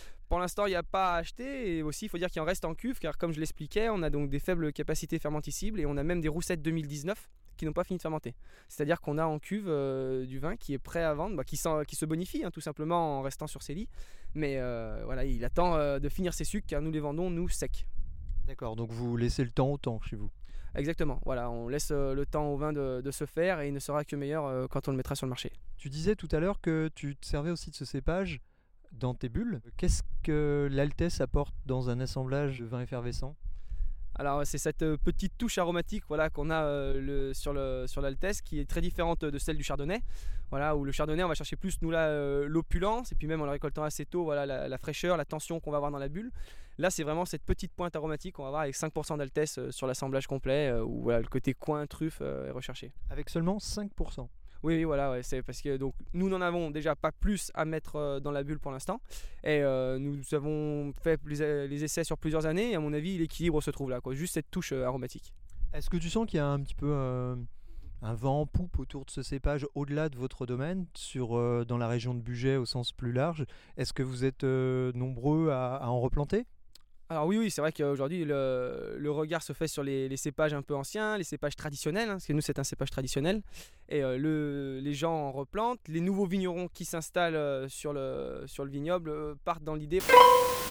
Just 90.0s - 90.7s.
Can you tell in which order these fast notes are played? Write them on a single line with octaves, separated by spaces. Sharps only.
C5 B4 B5 C6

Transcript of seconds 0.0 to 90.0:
Pour l'instant, il n'y a pas à acheter et aussi il faut dire qu'il en reste en cuve car comme je l'expliquais, on a donc des faibles capacités fermenticibles et on a même des roussettes 2019 qui n'ont pas fini de fermenter. C'est-à-dire qu'on a en cuve euh, du vin qui est prêt à vendre, bah, qui, se bonifie hein, tout simplement en restant sur ses lits. Mais euh, voilà, il attend euh, de finir ses sucres car nous les vendons nous secs. D'accord, donc vous laissez le temps au temps chez vous. Exactement, voilà, on laisse euh, le temps au vin de, de se faire et il ne sera que meilleur euh, quand on le mettra sur le marché. Tu disais tout à l'heure que tu te servais aussi de ce cépage dans tes bulles. Qu'est-ce que l'Altesse apporte dans un assemblage de vin effervescent? Alors c'est cette euh, petite touche aromatique voilà, qu'on a euh, le- sur, le, sur l'Altesse qui est très différente de celle du Chardonnay. Voilà, où le Chardonnay on va chercher plus nous là euh, l'opulence et puis même en le récoltant assez tôt voilà, la, fraîcheur, la tension qu'on va avoir dans la bulle. Là c'est vraiment cette petite pointe aromatique qu'on va avoir avec 5% d'Altesse sur l'assemblage complet où voilà, le côté coin truffe est recherché. Avec seulement 5%. Oui, oui, voilà, c'est parce que donc nous n'en avons déjà pas plus à mettre euh, dans la bulle pour l'instant, et euh, nous avons fait les, essais sur plusieurs années. Et à mon avis, l'équilibre se trouve là, quoi. Juste cette touche euh, aromatique. Est-ce que tu sens qu'il y a un petit peu un vent en poupe autour de ce cépage au-delà de votre domaine, sur, dans la région de Bugey au sens plus large? Est-ce que vous êtes nombreux à en replanter? Alors oui, oui, c'est vrai qu'aujourd'hui le, le regard se fait sur les, cépages un peu anciens, les cépages traditionnels, hein, parce que nous c'est un cépage traditionnel. Et euh, le, les gens en replantent. Les nouveaux vignerons qui s'installent euh, sur, le, sur le vignoble euh, partent dans l'idée,